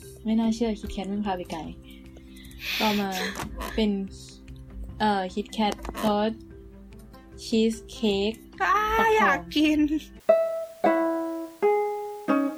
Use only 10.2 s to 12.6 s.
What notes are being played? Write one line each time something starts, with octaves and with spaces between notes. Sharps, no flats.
E5
E4 C#5 F#5
G#4
C#4 D#4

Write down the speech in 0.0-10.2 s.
ไม่น่าเชื่อคิดแคทมันพาไปไกลต่อมาเป็นเอ่อคิดแคทรสชีสเค้กอ้าประคองอยากกิน